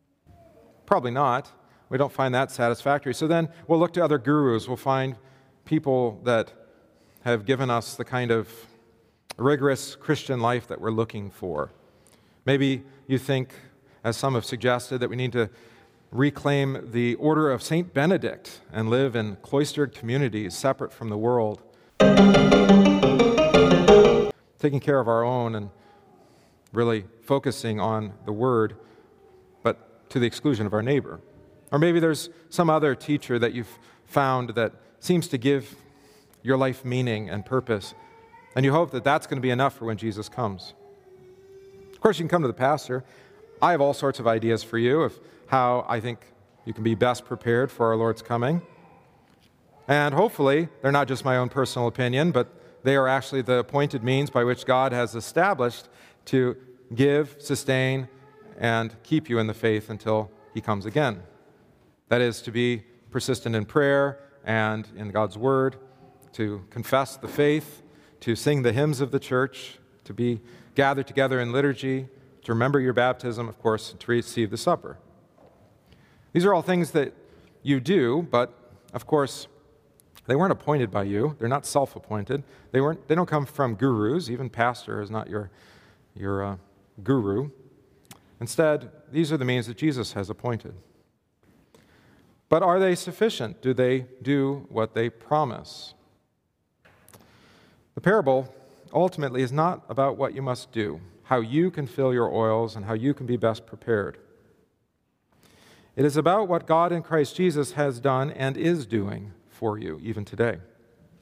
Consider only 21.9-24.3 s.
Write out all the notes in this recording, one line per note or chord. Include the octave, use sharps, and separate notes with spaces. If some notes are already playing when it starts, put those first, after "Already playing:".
C2 C5 D#5
G3 D5 F5
C2 D5 F5
G2 D5 F5
G3
D4
C3
A#3
D#4
F2 D5 F5
F3
G#3 G4 A#4
A#2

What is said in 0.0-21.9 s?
Probably not. We don't find that satisfactory. So then we'll look to other gurus. We'll find people that have given us the kind of rigorous Christian life that we're looking for. Maybe you think, as some have suggested, that we need to reclaim the order of St. Benedict and live in cloistered communities separate from the world,